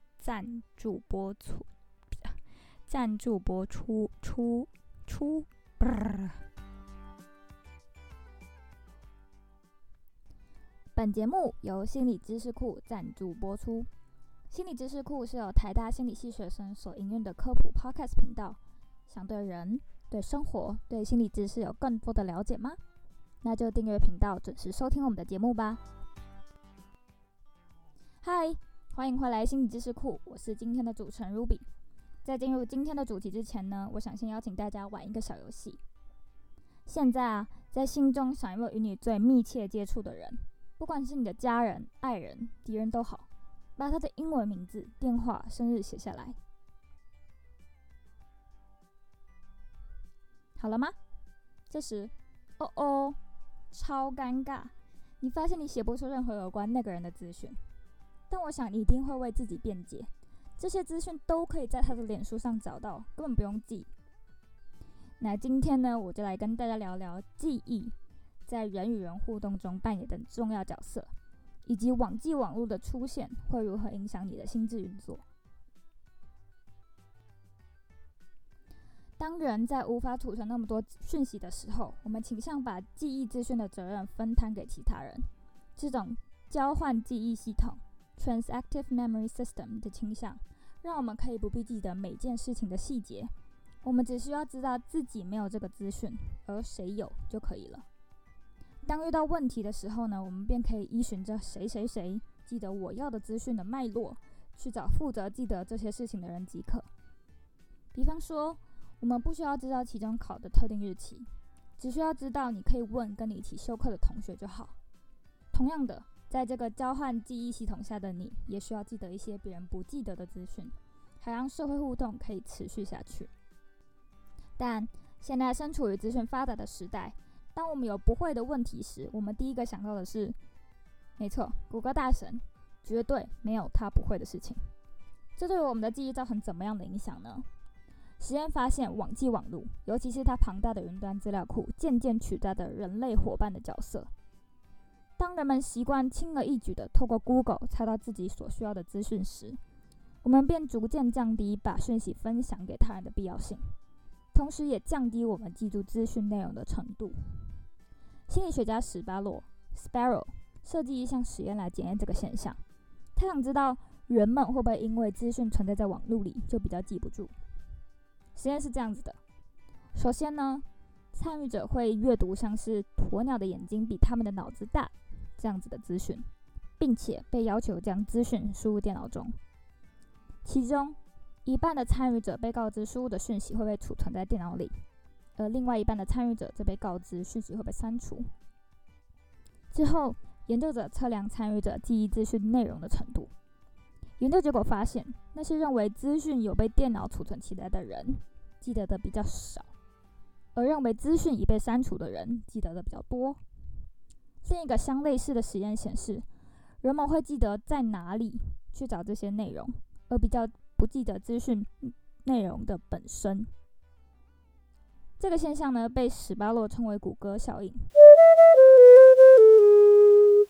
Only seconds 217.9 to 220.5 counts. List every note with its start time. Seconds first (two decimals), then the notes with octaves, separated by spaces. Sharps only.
217.96 D5
218.16 E5
218.37 E5
218.56 C5
218.77 B4
218.96 C5
219.17 C5
219.37 A4
219.58 G#4